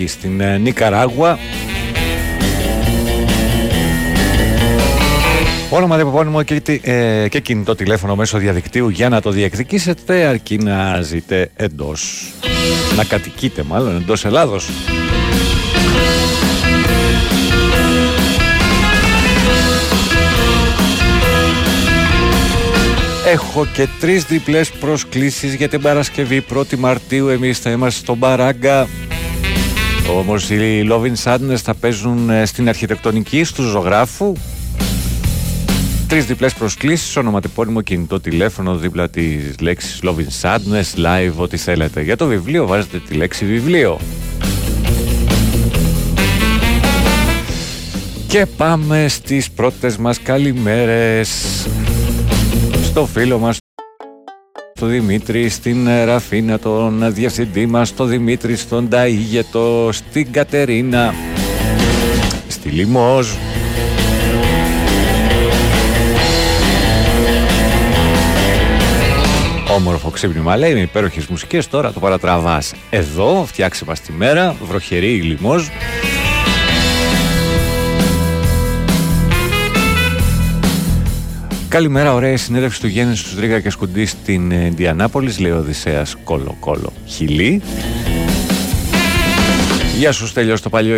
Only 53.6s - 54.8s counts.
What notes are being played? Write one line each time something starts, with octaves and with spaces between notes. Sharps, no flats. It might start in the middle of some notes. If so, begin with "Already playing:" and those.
A4
A3 C#4
G4
G#3 D5